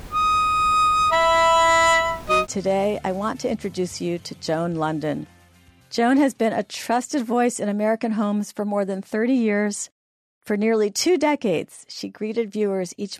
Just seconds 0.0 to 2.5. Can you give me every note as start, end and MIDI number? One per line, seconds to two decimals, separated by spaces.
0.13 1.08 87
1.12 2.20 76
1.12 2.20 83
2.30 2.40 54
2.30 2.40 75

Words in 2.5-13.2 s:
today I want to introduce you to Joan Lunden. Joan has been a trusted voice in American homes for more than 30 years. For nearly two decades, she greeted viewers each